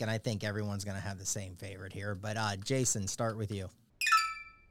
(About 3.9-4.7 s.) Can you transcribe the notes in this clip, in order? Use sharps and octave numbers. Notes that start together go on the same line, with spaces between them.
D#7
A6
E6
D7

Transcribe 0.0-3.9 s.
And I think everyone's going to have the same favorite here. But uh, Jason, start with you.